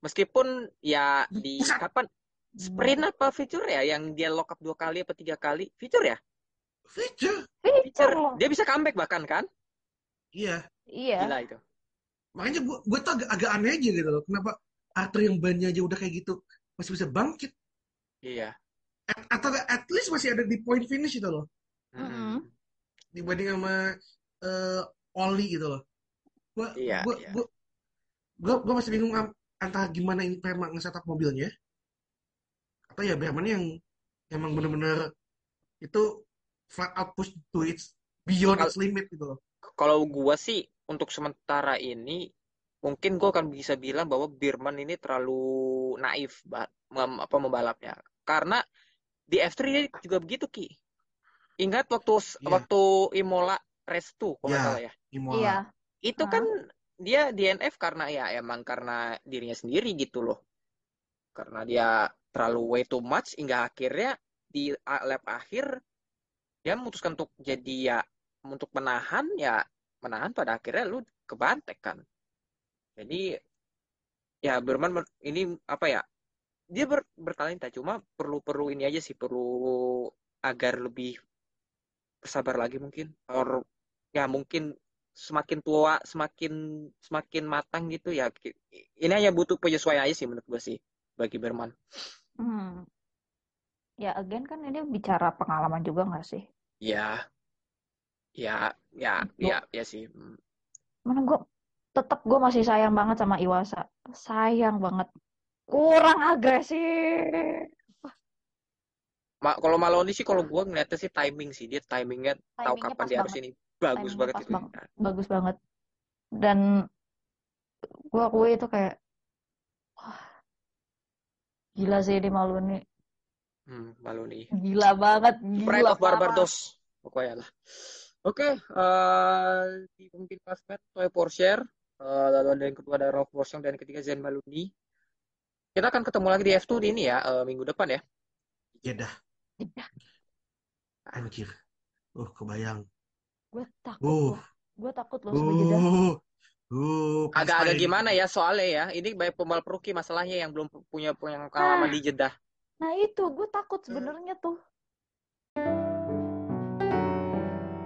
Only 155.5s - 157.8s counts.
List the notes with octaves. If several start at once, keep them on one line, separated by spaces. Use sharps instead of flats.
D4
G2 E3 G3 E4
G2 D3 G3
B2 F#3
G4
F#2 D3 F#3 F#4
F#2 E3 G3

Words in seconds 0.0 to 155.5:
Meskipun ya di kapan? Sprint apa fitur ya? Yang dia lock up dua kali apa tiga kali? Fitur ya Feature. Feature loh. dia bisa comeback bahkan kan Iya. Iya. gila itu Makanya gue gue tuh agak, agak aneh aja gitu loh. Kenapa Arthur yang bannya aja udah kayak gitu masih bisa bangkit? iya At, atau at least masih ada di point finish itu loh. Mm-mm. Dibanding sama eh Oli gitu loh. Gue Iya, gue iya. gue gue masih bingung antara gimana ini Prema nge-setup mobilnya atau ya Berman yang emang bener-bener itu flat out push to its beyond its limit gitu loh. Kalau gua sih untuk sementara ini mungkin gua akan bisa bilang bahwa Birman ini terlalu naif ba- mem- apa membalapnya. Karena di F3 dia juga begitu Ki. Ingat waktu Iya. waktu Imola race 2 kalau Iya. salah ya. Imola. Iya. Itu kan dia DNF karena ya emang karena dirinya sendiri gitu loh. Karena dia terlalu way too much hingga akhirnya di lap akhir dia memutuskan untuk jadi ya untuk menahan ya menahan pada akhirnya lu kebantek kan. Jadi ya Berman ini apa ya? Dia ber, bertalenta cuma perlu perlu ini aja sih perlu agar lebih bersabar lagi mungkin. Or ya mungkin semakin tua semakin semakin matang gitu ya. Ini hanya butuh penyesuaian aja sih menurut gue sih bagi Berman. Hmm. Ya, again kan ini bicara pengalaman juga nggak sih? Ya, ya, ya, ya, ya sih. Mana gue tetap gue masih sayang banget sama Iwasa. Sayang banget. Kurang agresif. Ma kalau Maloney sih kalau gue ngeliatnya sih timing sih dia timingnya tahu Timingnya kapan pas dia harus ini bagus Timingnya banget itu. banget. Bagus banget. Dan gue akui itu kayak Gila sih di Maluni. Hmm, malu nih. Gila banget, Pride gila of parah. Barbados. Pokoknya lah. Oke, eh di pemimpin klasmen Toy Porcher, eh, lalu ada yang kedua ada Rolf Borsong dan yang ketiga Zen Maluni. Kita akan ketemu lagi di F2 di ini ya, eh, minggu depan ya. Jeddah, Jeddah. anjir. Uh, kebayang. Gue takut Uh, loh. Gue takut loh sama Jeddah. uh, uh, Agak-agak gimana ya soalnya ya, ini banyak pembalap rookie masalahnya yang belum punya punya pengalaman Nah, di Jeddah. Nah itu gue takut Eh, sebenarnya tuh.